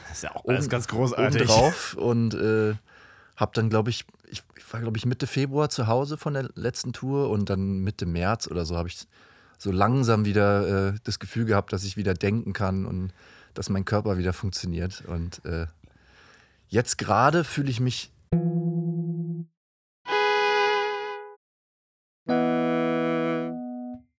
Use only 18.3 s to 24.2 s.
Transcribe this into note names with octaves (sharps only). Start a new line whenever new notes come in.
E3 F3
G#4 B4
E3 B3 D#5 F#5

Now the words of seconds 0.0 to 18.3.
ist ja auch alles oben- ganz großartig. Obendrauf und äh, habe dann, glaube ich, ich, ich war, glaube ich, Mitte Februar zu Hause von der letzten Tour und dann Mitte März oder so habe ich so langsam wieder äh, das Gefühl gehabt, dass ich wieder denken kann und dass mein Körper wieder funktioniert. Und äh, jetzt gerade fühle ich mich